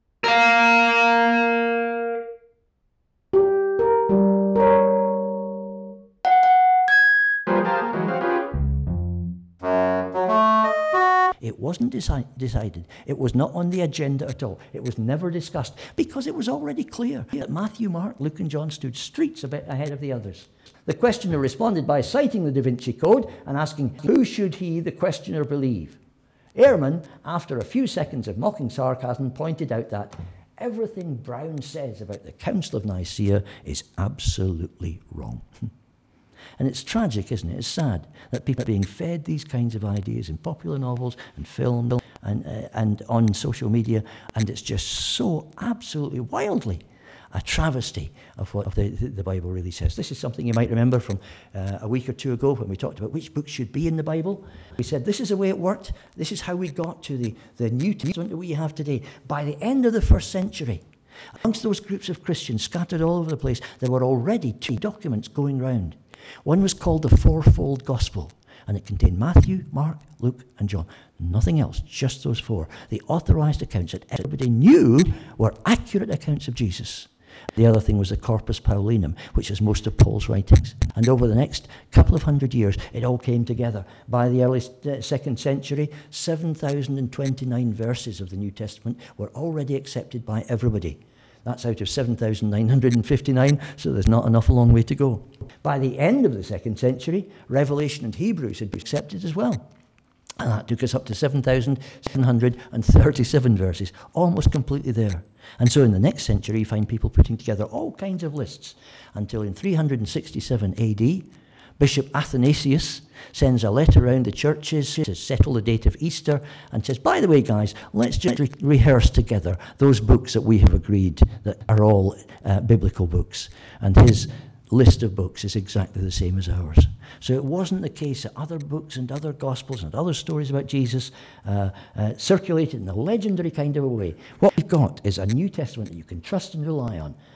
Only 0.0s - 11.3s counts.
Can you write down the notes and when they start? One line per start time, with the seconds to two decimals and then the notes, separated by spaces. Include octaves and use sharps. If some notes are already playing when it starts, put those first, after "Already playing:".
0.24 A#4 F5
3.33 G4
3.79 A#4
4.09 G3 G4
4.56 A#4 C#5
6.25 F#5
6.43 F#5
6.88 G#6
7.47 F3 G3 A#3 G#4 B4 C5
7.65 G4 G#4 A#4 C5 F5 A5
7.82 A#3
7.93 E3 F#3 G#3
8.08 C4 F#4 F5
8.21 C#4 F4 G4 G#4 B4
8.54 C#2
8.87 F2
9.62 F#2
10.14 F#3
10.28 A3
10.64 D#5
10.93 F#4